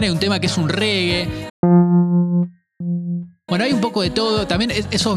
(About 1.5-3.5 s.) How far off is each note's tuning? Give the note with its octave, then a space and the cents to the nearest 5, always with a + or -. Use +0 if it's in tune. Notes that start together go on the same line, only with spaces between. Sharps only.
F3 +5
F3 -10